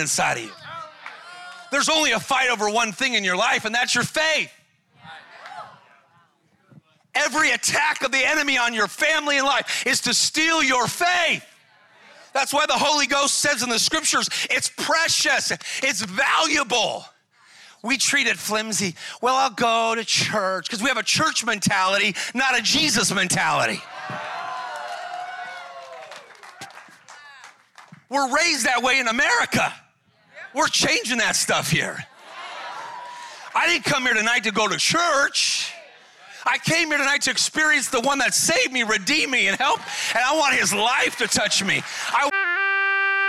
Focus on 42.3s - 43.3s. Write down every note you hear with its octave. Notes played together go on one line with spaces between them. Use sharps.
G4
F4
G4